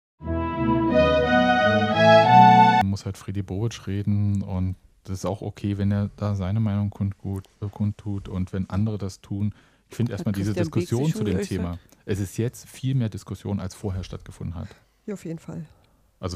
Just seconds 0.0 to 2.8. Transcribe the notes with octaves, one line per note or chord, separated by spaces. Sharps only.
E2 B2 G#3 E4
C#2 B2 A3
D#2 C#3 F#3 B3 B4 D#5
A2 F#3 B3 D#5 F#5
G#2 D#3 A3
A2 E3 A3 E5 G#5
B2 F#3 A3 F#5 A5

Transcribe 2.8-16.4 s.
muss halt Freddy Bobic reden und das ist auch okay, wenn er da seine Meinung kundgut, äh, kundtut und wenn andere das tun. Ich finde erstmal diese Diskussion zu dem? Thema. Es ist jetzt viel mehr Diskussion, als vorher stattgefunden hat. Ja, auf jeden Fall. Also